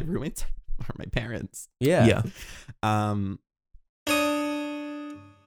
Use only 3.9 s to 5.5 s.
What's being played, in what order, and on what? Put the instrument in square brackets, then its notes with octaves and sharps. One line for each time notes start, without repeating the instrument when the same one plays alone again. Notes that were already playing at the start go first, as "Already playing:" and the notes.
[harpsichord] D4 C#5 D#6